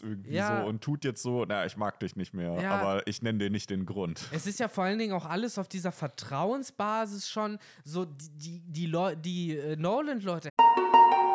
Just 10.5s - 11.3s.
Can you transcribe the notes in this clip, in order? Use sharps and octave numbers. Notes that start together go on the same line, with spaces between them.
A#5
F#4
A#5
G5